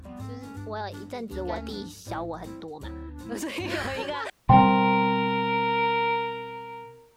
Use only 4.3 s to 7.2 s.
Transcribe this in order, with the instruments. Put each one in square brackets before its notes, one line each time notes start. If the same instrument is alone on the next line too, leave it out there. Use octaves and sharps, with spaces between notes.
[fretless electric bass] B2 G3 C4 [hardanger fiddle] A#4 [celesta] C5 G5 C6